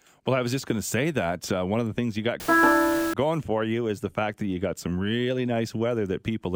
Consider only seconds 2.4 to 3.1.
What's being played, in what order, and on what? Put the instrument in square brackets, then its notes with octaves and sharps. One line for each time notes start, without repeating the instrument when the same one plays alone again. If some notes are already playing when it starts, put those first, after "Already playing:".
[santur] E4
D4